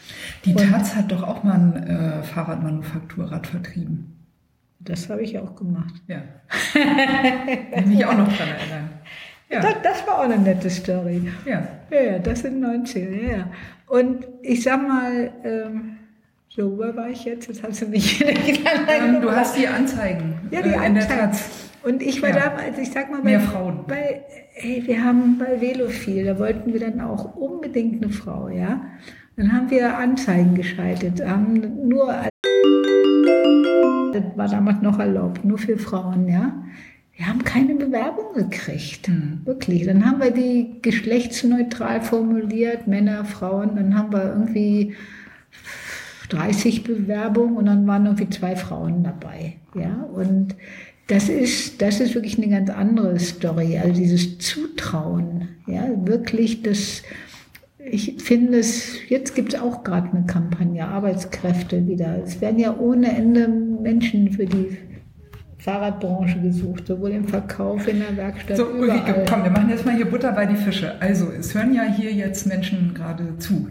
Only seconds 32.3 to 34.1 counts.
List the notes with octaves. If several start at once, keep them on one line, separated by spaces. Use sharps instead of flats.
G4 B4
D4
G4 B4
D4
F4 C5 E5
D4
F4 C5 E5
C4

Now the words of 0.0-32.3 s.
Die Taz hat doch auch mal ein äh, Fahrradmanufakturrad vertrieben. Das habe ich auch gemacht. Ja. Kann mich auch noch dran erinnern. Ja. Das, das war auch eine nette Story. ja. Ja, ja, das sind 19, ja, ja. Und ich sag mal, ähm, so, wo war ich jetzt? Jetzt hast du mich Ähm, du hast die Anzeigen ja, die äh, Anzeigen. Und ich war Ja. damals, ich sag mal, bei, Mehr Frauen. bei, hey, wir haben bei Velophil, da wollten wir dann auch unbedingt eine Frau, ja. Dann haben wir Anzeigen geschaltet, haben nur,